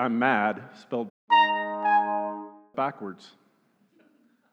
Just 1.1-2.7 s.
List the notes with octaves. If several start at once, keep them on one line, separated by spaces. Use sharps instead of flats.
G#3 D#4 A#5
G#5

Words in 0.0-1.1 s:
I'm mad, spelled